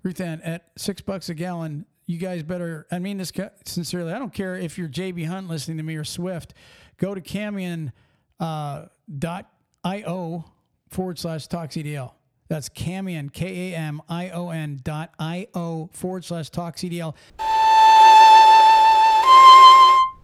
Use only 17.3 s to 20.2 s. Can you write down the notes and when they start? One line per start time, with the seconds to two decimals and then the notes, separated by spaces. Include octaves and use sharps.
17.45 A5
19.26 C6